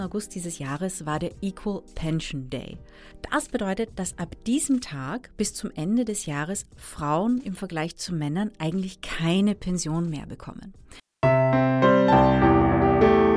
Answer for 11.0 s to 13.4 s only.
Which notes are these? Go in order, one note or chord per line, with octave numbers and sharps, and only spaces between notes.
C3 E5
C4
G3 C5
A5
C2 G5
E2 G4
G4
E2
G4
A3 G4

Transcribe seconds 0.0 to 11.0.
August dieses Jahres war der Equal Pension Day. Das bedeutet, dass ab diesem Tag bis zum Ende des Jahres Frauen im Vergleich zu Männern eigentlich keine Pension mehr bekommen.